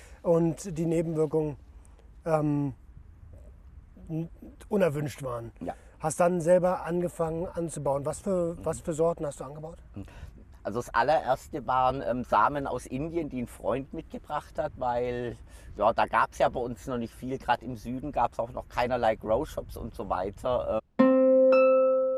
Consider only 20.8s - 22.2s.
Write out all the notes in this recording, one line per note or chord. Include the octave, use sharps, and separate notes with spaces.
C4
E6